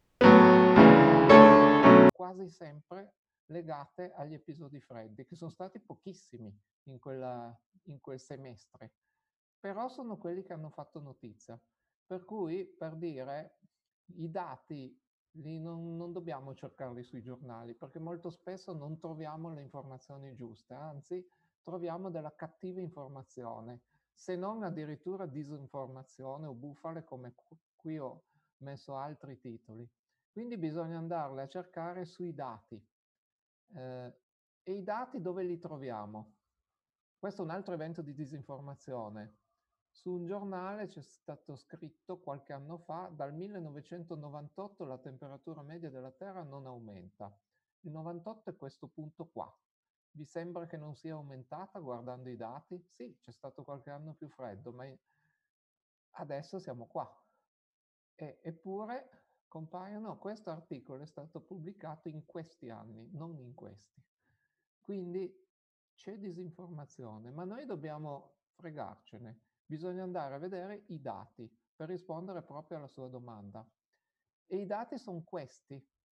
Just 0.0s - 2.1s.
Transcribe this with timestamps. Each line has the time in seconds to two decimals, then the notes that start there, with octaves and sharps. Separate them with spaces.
0.21 A2 F#3 B3
0.76 D2 C#3 E3
1.29 D2 D3 A3 A4 C#5
1.83 B2 F#3 A3 C#4